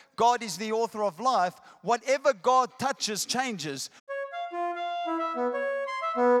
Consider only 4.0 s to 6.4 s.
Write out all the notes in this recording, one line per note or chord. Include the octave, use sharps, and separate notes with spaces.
C#5
F5
F4
F5
E4
E5
B3
C#5
C6
E5
B3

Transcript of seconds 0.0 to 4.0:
God is the author of life. Whatever God touches changes.